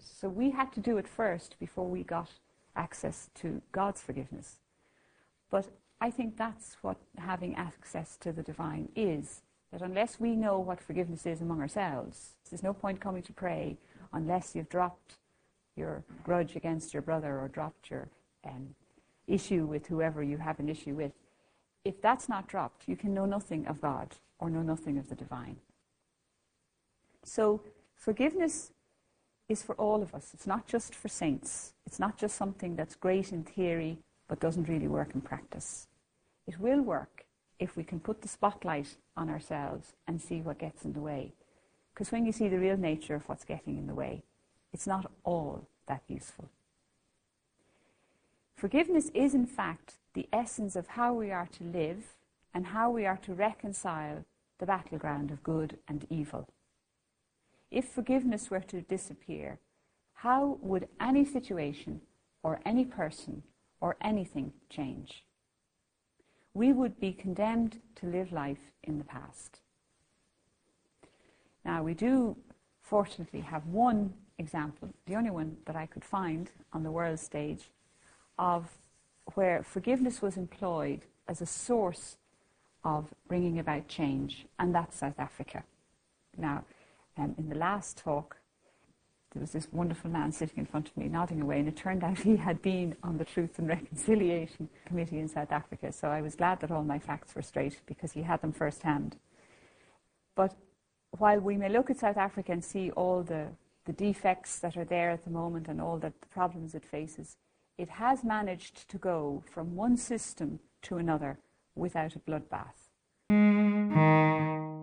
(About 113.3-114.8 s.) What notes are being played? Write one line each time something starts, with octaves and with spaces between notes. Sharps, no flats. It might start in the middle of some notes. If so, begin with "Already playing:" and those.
Already playing: G#3
D#3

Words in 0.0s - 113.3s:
So we had to do it first before we got access to God's forgiveness. But I think that's what having access to the divine is. That unless we know what forgiveness is among ourselves, there's no point coming to pray unless you've dropped your grudge against your brother or dropped your um, issue with whoever you have an issue with. If that's not dropped, you can know nothing of God or know nothing of the divine. So, forgiveness is for all of us. It's not just for saints. It's not just something that's great in theory but doesn't really work in practice. It will work if we can put the spotlight on ourselves and see what gets in the way. Because when you see the real nature of what's getting in the way, it's not all that useful. Forgiveness is, in fact, the essence of how we are to live and how we are to reconcile the battleground of good and evil. If forgiveness were to disappear, how would any situation or any person or anything change? We would be condemned to live life in the past. Now, we do fortunately have one example, the only one that I could find on the world stage, of where forgiveness was employed as a source of bringing about change, and that's South Africa. Now, um, in the last talk, there was this wonderful man sitting in front of me, nodding away, and it turned out he had been on the Truth and Reconciliation Committee in South Africa. So I was glad that all my facts were straight because he had them firsthand. But while we may look at South Africa and see all the, the defects that are there at the moment and all the, the problems it faces, it has managed to go from one system to another without a bloodbath.